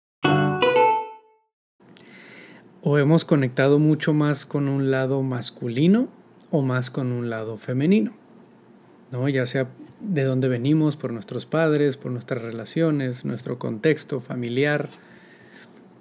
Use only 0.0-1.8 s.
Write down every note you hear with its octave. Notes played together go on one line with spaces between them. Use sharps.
G2 D3 F#4
B4
A4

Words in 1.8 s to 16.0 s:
o hemos conectado mucho más con un lado masculino o más con un lado femenino. ¿no? Ya sea de dónde venimos, por nuestros padres, por nuestras relaciones, nuestro contexto familiar,